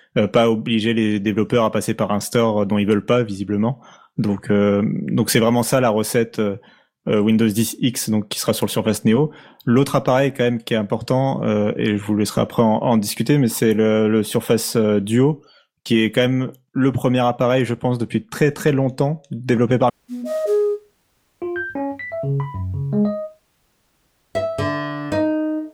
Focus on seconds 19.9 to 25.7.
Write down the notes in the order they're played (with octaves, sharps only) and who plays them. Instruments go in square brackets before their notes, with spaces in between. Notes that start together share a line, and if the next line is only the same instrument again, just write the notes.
[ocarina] B3
D#5
G#4
[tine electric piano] F4
G6
C#4
B6
E5
C#3
B5
F#2
C#3
G#3
D#5
[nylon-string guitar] E5
D3
D#4